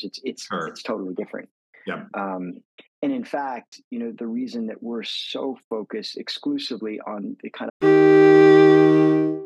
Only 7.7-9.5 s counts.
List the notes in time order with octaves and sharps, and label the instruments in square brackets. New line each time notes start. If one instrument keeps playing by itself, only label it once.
[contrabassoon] D#3 [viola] G4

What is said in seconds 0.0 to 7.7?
It's it's sure. it's totally different. Yeah. Um, and in fact, you know, the reason that we're so focused exclusively on the kind